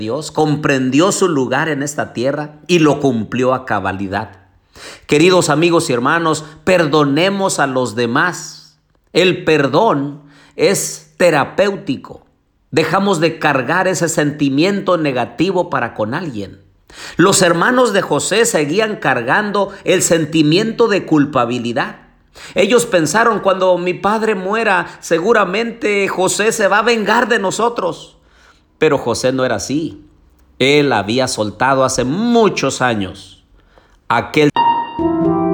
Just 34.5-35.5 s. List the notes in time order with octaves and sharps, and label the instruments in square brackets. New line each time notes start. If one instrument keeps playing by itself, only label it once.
[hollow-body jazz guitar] A#5
[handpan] E4 F4
F3 E4 G4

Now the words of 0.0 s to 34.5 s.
Dios, comprendió su lugar en esta tierra y lo cumplió a cabalidad. Queridos amigos y hermanos, perdonemos a los demás. El perdón es terapéutico. Dejamos de cargar ese sentimiento negativo para con alguien. Los hermanos de José seguían cargando el sentimiento de culpabilidad. Ellos pensaron, cuando mi padre muera, seguramente José se va a vengar de nosotros. Pero José no era así. Él había soltado hace muchos años aquel